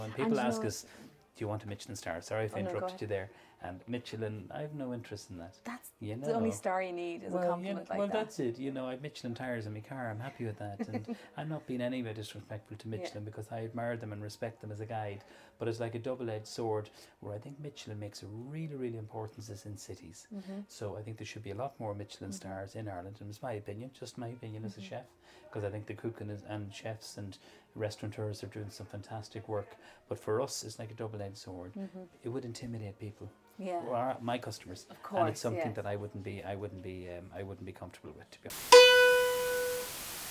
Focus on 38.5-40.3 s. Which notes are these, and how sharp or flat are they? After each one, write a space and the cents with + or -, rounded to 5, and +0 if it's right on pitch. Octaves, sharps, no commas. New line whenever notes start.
B4 +10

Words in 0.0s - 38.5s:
And And people you ask know- us, "Do you want a Michelin star?" Sorry if I Oh, no, interrupted ahead. you there. And Michelin, I have no interest in that. That's You know, the only star you need is a well, compliment yeah, like well, that. that's it. You know, I have Michelin tires in my car. I'm happy with that, and I'm not being any way disrespectful to Yeah. Michelin because I admire them and respect them as a guide. But it's like a double-edged sword, where I think Michelin makes a really, really importance is in cities. Mm-hmm. So I think there should be a lot more Michelin stars in Ireland, and it's my opinion, just my opinion as a Mm-hmm. chef, because I think the cooking is, and chefs and restaurateurs are doing some fantastic work. But for us, it's like a double-edged sword. It would intimidate people, Mm-hmm. Yeah. or our- my customers, Of course, and it's something yeah. that I wouldn't be, I wouldn't be, um, I wouldn't be comfortable with, to be